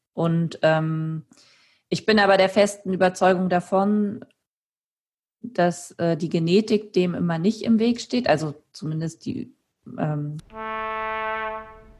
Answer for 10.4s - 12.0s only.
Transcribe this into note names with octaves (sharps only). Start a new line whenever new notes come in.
A3